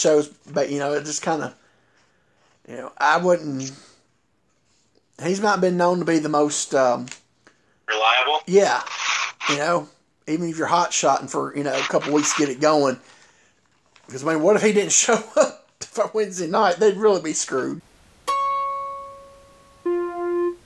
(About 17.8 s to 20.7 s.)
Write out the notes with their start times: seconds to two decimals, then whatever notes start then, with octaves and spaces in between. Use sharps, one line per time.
18.28 C#5 C#6
19.86 F4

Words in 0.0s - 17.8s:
shows, but you know it just kind of, you know, I wouldn't. He's not been known to be the most. Um, Reliable. yeah, you know, even if you're hot shotting for you know a couple weeks to get it going, because I mean, what if he didn't show up for Wednesday night? They'd really be screwed,